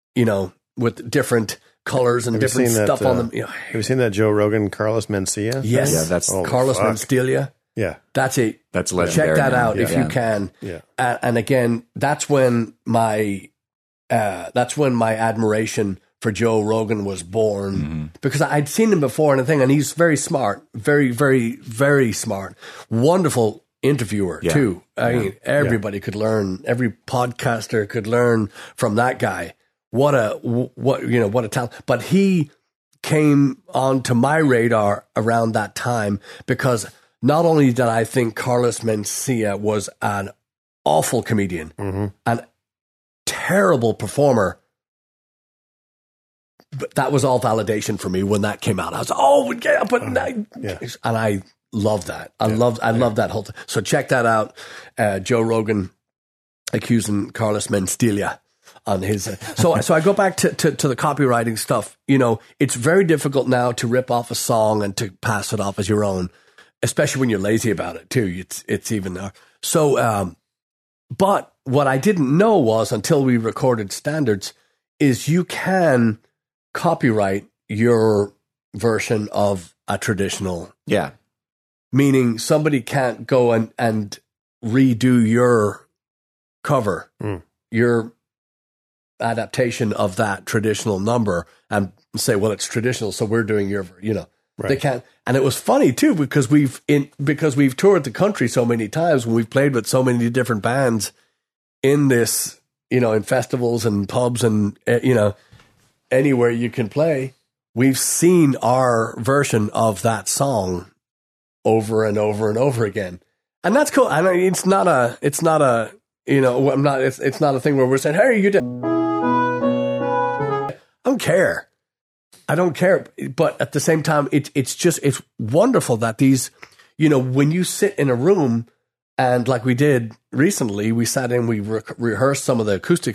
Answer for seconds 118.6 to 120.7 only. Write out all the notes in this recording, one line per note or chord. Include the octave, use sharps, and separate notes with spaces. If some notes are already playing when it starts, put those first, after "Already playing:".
Already playing: B2
E4 G#4
B2 B4
B2 C#5
C#4 B4
C#3 A4
G#4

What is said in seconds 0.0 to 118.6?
you know with different colors and Have different seen that, stuff on uh, them. You know, Have you seen that Joe Rogan Carlos Mencia? yes, Yeah, that's- Oh, Carlos fuck. Menstelia. Yeah. That's it. That's legendary. Check that now. out if Yeah. you can. Yeah. Uh, and again, that's when my uh, that's when my admiration for Joe Rogan was born Mm-hmm. because I'd seen him before and a thing, and he's very smart, very, very, very smart, wonderful interviewer Yeah. too. I mean, everybody could learn. Every podcaster could learn from that guy. What a what you know what a talent. But he came onto my radar around that time because not only did I think Carlos Mencia was an awful comedian, an terrible performer, but that was all validation for me when that came out. I was, oh, yeah, but I, Yeah. and I love that. I love, I love that whole thing. So check that out. Uh, Joe Rogan accusing Carlos Menstelia on his. Uh, so, so I go back to, to, to the copywriting stuff. You know, it's very difficult now to rip off a song and to pass it off as your own, especially when you're lazy about it too. It's, it's even there. So, um, but what I didn't know was until we recorded standards is you can copyright your version of a traditional Yeah. meaning somebody can't go and, and redo your cover, Mm. your adaptation of that traditional number and say, well, it's traditional, so we're doing your, you know, Right. they can't. And it was funny too because we've in because we've toured the country so many times when we've played with so many different bands in this, you know, in festivals and pubs and uh, you know anywhere you can play. We've seen our version of that song over and over and over again, and that's cool. I mean, it's not a, it's not a, you know, I'm not, it's, it's not a thing where we're saying, hey, you, do,